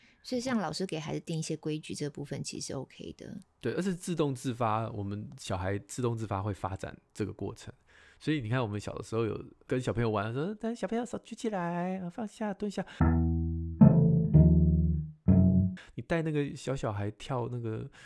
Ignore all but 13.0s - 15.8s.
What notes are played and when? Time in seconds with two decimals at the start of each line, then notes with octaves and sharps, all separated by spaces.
13.01 E2
13.81 F1 C#3 E3 A3
14.33 D#2 D#3 F3
15.28 F1 F#2